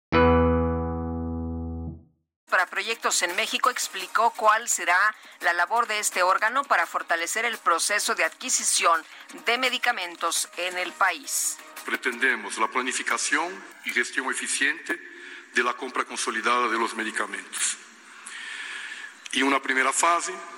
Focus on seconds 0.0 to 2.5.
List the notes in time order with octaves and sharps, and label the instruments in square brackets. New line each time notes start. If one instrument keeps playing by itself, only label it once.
[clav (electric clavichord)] E2 E3 B4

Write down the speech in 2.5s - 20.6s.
para Proyectos en México, explicó cuál será la labor de este órgano para fortalecer el proceso de adquisición de medicamentos en el país. Pretendemos la planificación y gestión eficiente de la compra consolidada de los medicamentos. Y una primera fase